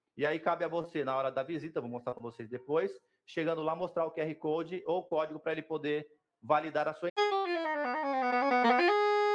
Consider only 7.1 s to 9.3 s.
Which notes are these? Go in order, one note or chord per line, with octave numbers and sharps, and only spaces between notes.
G#4
G4
F4
E4
D#4
D4
B3
D#4
C#4
C4
B3
B3
C#4
B3
A#3
B3
F4
G#4